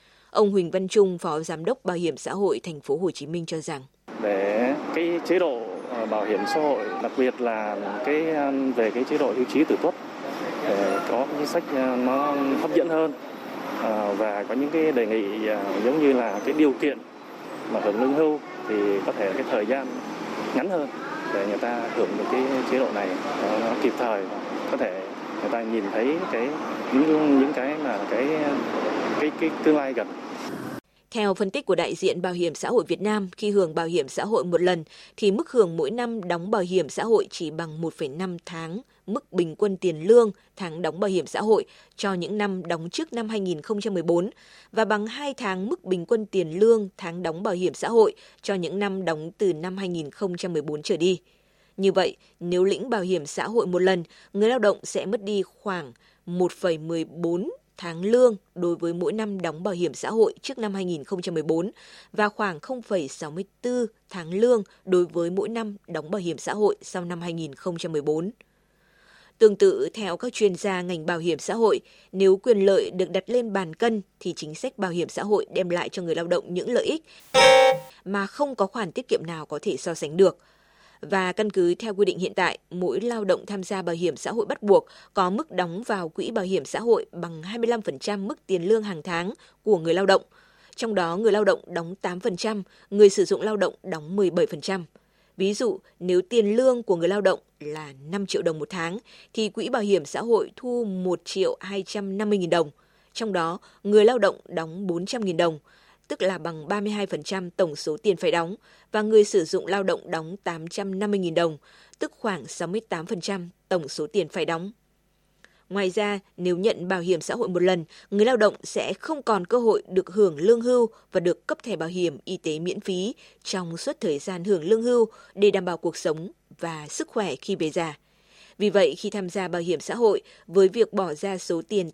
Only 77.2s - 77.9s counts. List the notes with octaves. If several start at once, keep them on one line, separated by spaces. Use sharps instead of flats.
C4 C#4 A#4 C5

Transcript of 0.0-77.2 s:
Ông Huỳnh Văn Trung, Phó Giám đốc Bảo hiểm xã hội thành phố Hồ Chí Minh cho rằng để cái chế độ ờ, bảo hiểm xã hội, đặc biệt là cái ờ, về cái chế độ hưu trí tử tuất, để có chính sách ờ, nó hấp dẫn hơn. Và có những cái đề nghị giống như là cái điều kiện mà hưởng lương hưu thì có thể cái thời gian ngắn hơn để người ta hưởng được cái chế độ này nó kịp thời. Có thể người ta nhìn thấy cái, những những cái là cái cái cái tương lai gần theo phân tích của đại diện Bảo hiểm xã hội Việt Nam, khi hưởng bảo hiểm xã hội một lần thì mức hưởng mỗi năm đóng bảo hiểm xã hội chỉ bằng 1,5 tháng mức bình quân tiền lương tháng đóng bảo hiểm xã hội cho những năm đóng trước năm 2014 và bằng 2 tháng mức bình quân tiền lương tháng đóng bảo hiểm xã hội cho những năm đóng từ năm 2014 trở đi. Như vậy, nếu lĩnh bảo hiểm xã hội một lần, người lao động sẽ mất đi khoảng 1,14 tháng lương đối với mỗi năm đóng bảo hiểm xã hội trước năm 2014 và khoảng 0,64 tháng lương đối với mỗi năm đóng bảo hiểm xã hội sau năm 2014. Tương tự, theo các chuyên gia ngành bảo hiểm xã hội, nếu quyền lợi được đặt lên bàn cân thì chính sách bảo hiểm xã hội đem lại cho người lao động những lợi ích